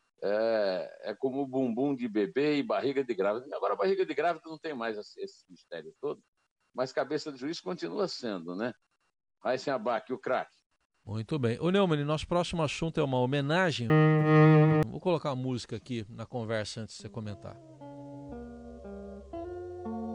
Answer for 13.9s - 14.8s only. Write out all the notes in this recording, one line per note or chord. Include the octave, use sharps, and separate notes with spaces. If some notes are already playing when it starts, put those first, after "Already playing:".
Already playing: D#3
D#3